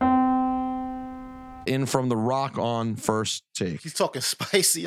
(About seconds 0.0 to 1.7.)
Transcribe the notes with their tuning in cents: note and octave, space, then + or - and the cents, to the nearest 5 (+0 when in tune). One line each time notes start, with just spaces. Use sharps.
C4 -25